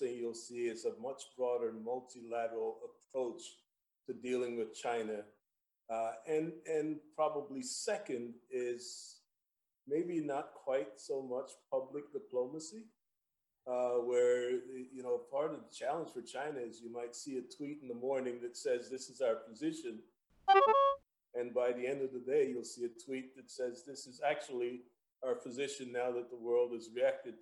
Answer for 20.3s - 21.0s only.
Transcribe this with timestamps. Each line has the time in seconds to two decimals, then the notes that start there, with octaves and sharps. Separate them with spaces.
20.48 G5
20.54 G4
20.61 C#5
20.67 A4
20.73 C#5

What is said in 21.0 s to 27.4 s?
And by the end of the day, you'll see a tweet that says, this is actually our position now that the world has reacted